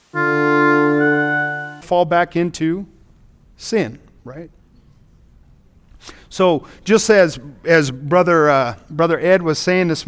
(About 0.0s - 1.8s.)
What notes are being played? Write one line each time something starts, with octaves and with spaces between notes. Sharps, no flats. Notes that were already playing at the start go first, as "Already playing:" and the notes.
D3 F4
F#5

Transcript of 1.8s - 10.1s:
fall back into sin, right? So, just as, as Brother, uh, Brother Ed was saying this